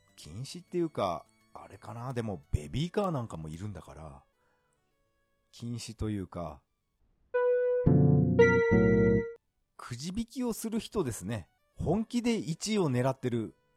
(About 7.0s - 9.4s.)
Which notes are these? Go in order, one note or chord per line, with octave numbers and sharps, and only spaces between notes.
B4
F#2 B2 D3 F3
A#4 B6
B1 A2 F#3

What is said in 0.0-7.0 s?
禁止っていうか、あれかな？でも、ベビーカーなんかもいるんだから、禁止というか、